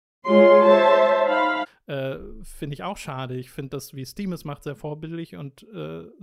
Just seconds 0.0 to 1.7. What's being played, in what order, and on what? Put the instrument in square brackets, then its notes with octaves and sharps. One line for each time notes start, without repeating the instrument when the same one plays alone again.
[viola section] G#3 F4 C6 [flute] C#5
[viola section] C5 E5 A5
[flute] D#4 [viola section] F5 B5